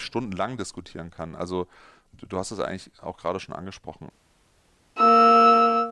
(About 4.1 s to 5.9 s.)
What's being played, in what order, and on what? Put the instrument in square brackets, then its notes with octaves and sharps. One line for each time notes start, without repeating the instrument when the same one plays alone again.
[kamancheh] A#3 E6